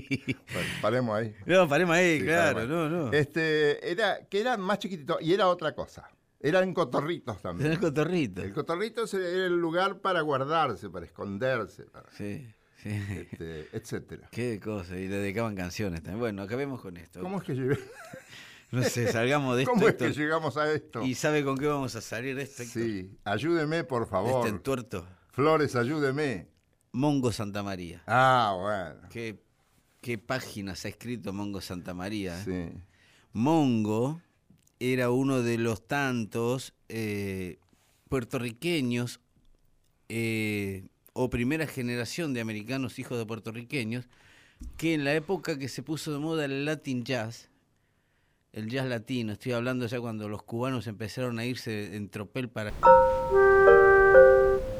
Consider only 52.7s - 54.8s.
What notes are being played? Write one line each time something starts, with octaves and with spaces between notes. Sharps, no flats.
C5 A#5 E6
G4
A#4 D5
C5